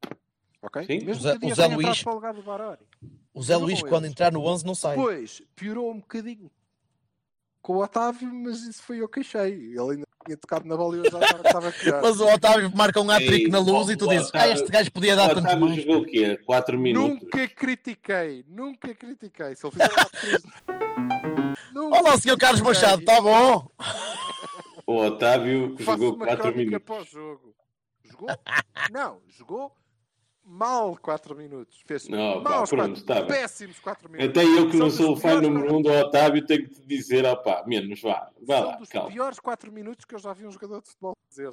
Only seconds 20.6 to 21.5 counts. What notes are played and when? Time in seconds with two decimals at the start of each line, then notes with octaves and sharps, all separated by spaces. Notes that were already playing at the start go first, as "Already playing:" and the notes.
20.68 F#4
20.81 A4
20.97 B2
21.10 G5
21.24 D#3
21.37 C#3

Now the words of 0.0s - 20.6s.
Ok? Sim. Mesmo O Zé- que o Zé Luís- para o lugar do Barori. O Zé Luís, quando eles. entrar no 11, não sai. Depois piorou um bocadinho com o Otávio, mas isso foi eu que achei. Ele ainda tinha tocado na bola e eu já estava- pior. Mas o Otávio marca um hat-trick na luz o- e tu dizes: Ah, este gajo podia dar tanto Otávio mais. jogou o quê? 4 minutos. Nunca critiquei, nunca critiquei. Se ele fizer crise,